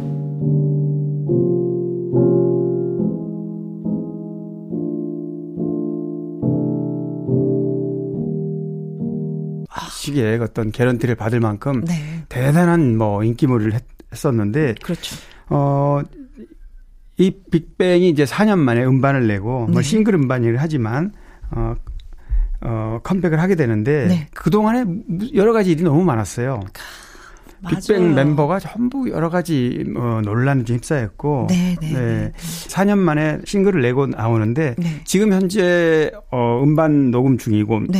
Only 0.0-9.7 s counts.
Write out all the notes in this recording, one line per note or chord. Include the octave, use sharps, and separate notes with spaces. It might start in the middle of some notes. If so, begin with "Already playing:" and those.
Already playing: D3 G3 A#3 C#4
D3 G3 A#3 C#4
C3 F3 A#3 C#4
C3 F3 A#3 C#4
E3 G#3 C4 D#4
E3 G#3 C4 D#4
E3 A3 D4 F4
E3 A3 D4 F4
C3 E3 A3 D4
C3 E3 A3 D4
D#3 G3 A#3
D#3 G3 A#3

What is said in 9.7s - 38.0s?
씩의 어떤 개런티를 받을 만큼 네. 대단한 뭐 인기몰이를 했, 했었는데 그렇죠. 어, 이 빅뱅이 이제 4년 만에 음반을 내고 뭐 네. 싱글 음반을 하지만 어, 어, 컴백을 하게 되는데 네. 그 동안에 여러 가지 일이 너무 많았어요. 빅뱅 멤버가 전부 여러 가지 어, 논란에 좀 휩싸였고 네, 네, 네. 4년 만에 싱글을 내고 나오는데 네. 지금 현재 어, 음반 녹음 중이고 네.